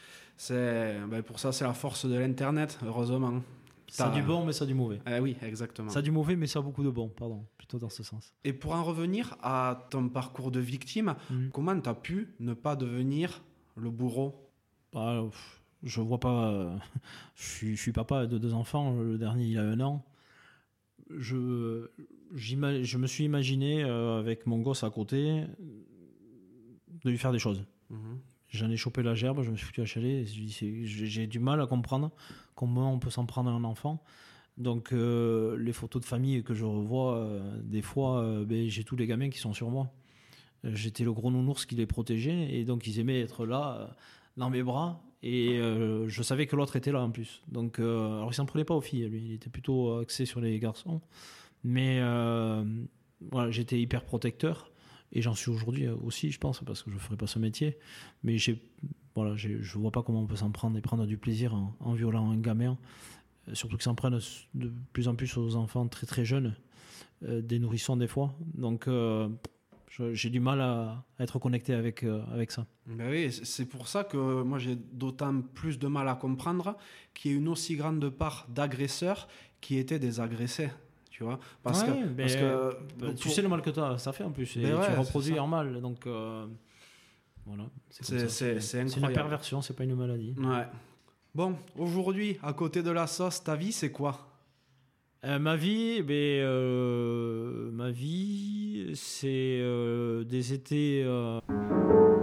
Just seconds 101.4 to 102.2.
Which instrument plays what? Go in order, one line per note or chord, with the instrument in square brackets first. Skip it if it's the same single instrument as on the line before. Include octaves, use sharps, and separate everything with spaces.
[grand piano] G#2
D#3 F#3 A3 D#4
[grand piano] G#2 [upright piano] A4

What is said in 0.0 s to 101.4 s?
C'est, ben pour ça, c'est la force de l'Internet, heureusement. Ça a du bon, mais ça a du mauvais. Eh oui, exactement. Ça a du mauvais, mais ça a beaucoup de bon, pardon, plutôt dans ce sens. Et pour en revenir à ton parcours de victime, mhm. comment tu as pu ne pas devenir le bourreau? Bah, Je vois pas. Euh, je, suis, je suis papa de deux enfants, le dernier il a un an. Je, je me suis imaginé, euh, avec mon gosse à côté, de lui faire des choses. Mhm. J'en ai chopé la gerbe, je me suis foutu à chalet. J'ai du mal à comprendre comment on peut s'en prendre à un enfant. Donc euh, les photos de famille que je revois, euh, des fois, euh, ben, j'ai tous les gamins qui sont sur moi. J'étais le gros nounours qui les protégeait et donc ils aimaient être là, dans mes bras. Et je savais que l'autre était là en plus. Donc, alors il s'en prenait pas aux filles, lui, il était plutôt axé sur les garçons. Mais voilà, j'étais hyper protecteur. Et j'en suis aujourd'hui aussi, je pense, parce que je ne ferai pas ce métier. Mais je ne vois pas comment on peut s'en prendre et prendre du plaisir en, violant un gamin. Euh, surtout qu'ils s'en prennent de plus en plus aux enfants très très jeunes, euh, des nourrissons des fois. Donc euh, j'ai du mal à, être connecté avec, avec ça. Ben oui, c'est pour ça que moi j'ai d'autant plus de mal à comprendre qu'il y ait une aussi grande part d'agresseurs qui étaient des agressés tu vois. Parce que, parce que bah, tu sais le mal que as, ça fait en plus et ben tu reproduis en mal donc euh, voilà c'est une perversion c'est pas une maladie. Ouais. Bon aujourd'hui à côté de la sauce ta vie c'est quoi? Euh, ma vie, ben, euh, ma vie, c'est euh, des étés